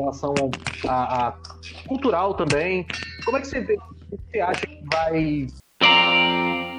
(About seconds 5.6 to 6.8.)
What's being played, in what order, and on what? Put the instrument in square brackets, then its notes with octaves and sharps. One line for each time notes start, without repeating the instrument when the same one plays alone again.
[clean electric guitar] F2 C4 D5 F5 A#5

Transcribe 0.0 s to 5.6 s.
relação a, a cultural também. Como é que você vê que você acha que vai